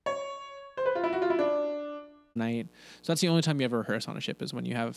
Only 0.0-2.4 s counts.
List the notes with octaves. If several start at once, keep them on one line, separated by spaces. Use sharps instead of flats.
C#5
C5
B4
F4
E4
F#4
F4
E4
D4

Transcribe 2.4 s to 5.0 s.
night. So that's the only time you ever rehearse on a ship is when you have